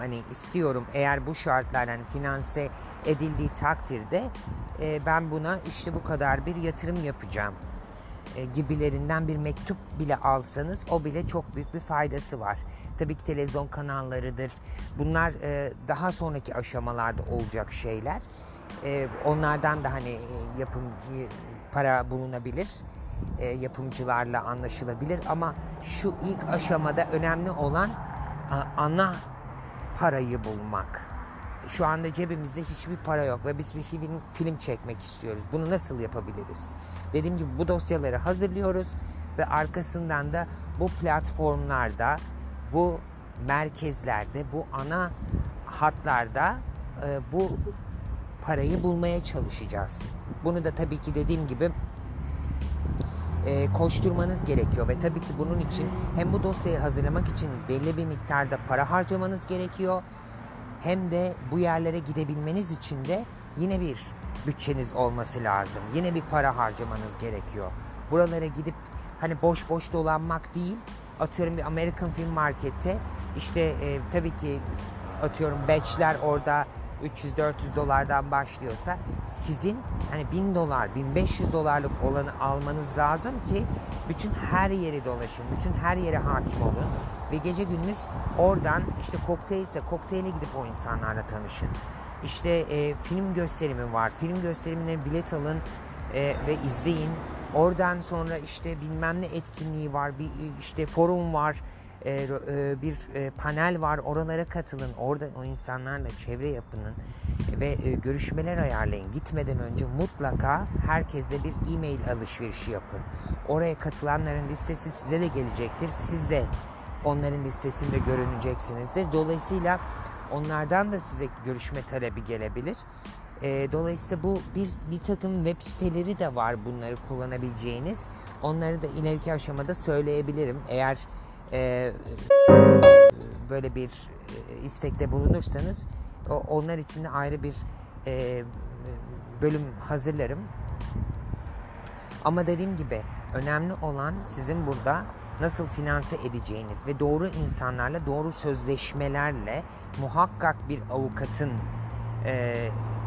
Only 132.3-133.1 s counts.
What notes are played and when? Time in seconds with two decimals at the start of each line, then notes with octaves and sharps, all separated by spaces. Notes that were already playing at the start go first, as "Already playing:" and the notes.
Already playing: C#5
132.48 G#2 D#3 G3 C4 D#4
132.83 C#5